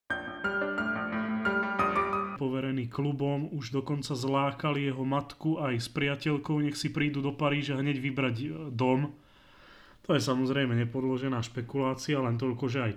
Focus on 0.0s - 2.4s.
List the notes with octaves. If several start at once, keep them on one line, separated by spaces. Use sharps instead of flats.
A#1 G6
A#1
G3 F6
D4
A2 F6
A#1
A2
A2
G3 F6
G3
A#1 D#6
G3 D6
D#6